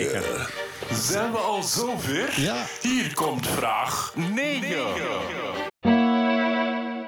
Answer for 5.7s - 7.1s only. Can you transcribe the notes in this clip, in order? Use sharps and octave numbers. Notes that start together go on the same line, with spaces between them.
A#3 E4 C#5 F#5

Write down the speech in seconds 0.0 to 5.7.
zeker. Zijn we al zover? Ja. Hier komt vraag 9.